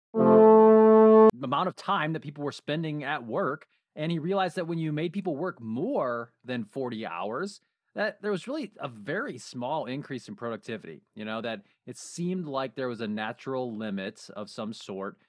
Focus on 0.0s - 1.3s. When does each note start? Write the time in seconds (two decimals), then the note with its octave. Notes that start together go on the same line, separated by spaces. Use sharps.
0.17 C3 F3 A3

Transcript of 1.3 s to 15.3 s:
amount of time that people were spending at work, and he realized that when you made people work more than 40 hours, that there was really a very small increase in productivity. You know, that it seemed like there was a natural limit of some sort,